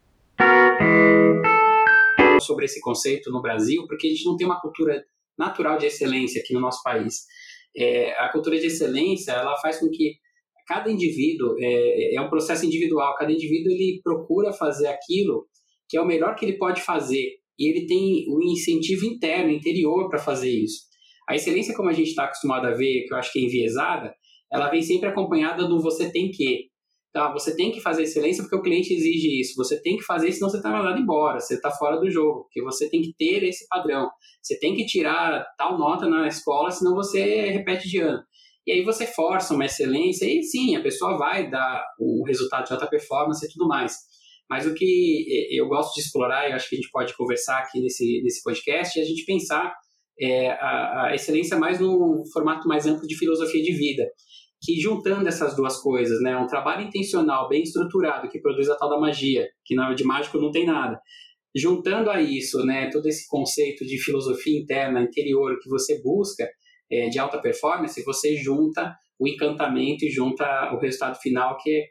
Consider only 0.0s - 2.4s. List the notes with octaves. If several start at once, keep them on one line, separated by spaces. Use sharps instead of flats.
B3 F#4 A#4
E3 G#3
A4
G6
D4 F#4 G#4 A4 B4